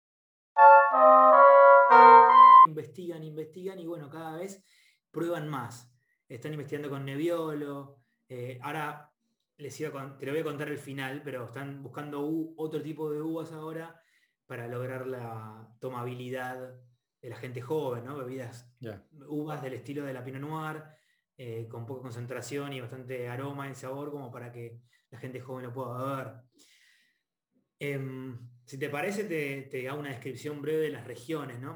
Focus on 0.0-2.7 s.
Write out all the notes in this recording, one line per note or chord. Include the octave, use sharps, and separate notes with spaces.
C#5 F5 A5
C4 D#5
C#5 F5 B5
B3 A#4 C5
B5 C6